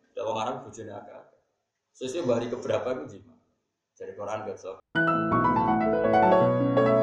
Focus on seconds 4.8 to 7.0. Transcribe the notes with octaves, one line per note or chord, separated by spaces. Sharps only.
E3 F#6
E6
A2
B1 C#6
B5
A2
A5
A1 F#5
E5
A3
B4
A2 C#5
F#5
F#3 A5
C#5
B2
C#4
A3 C#5
E5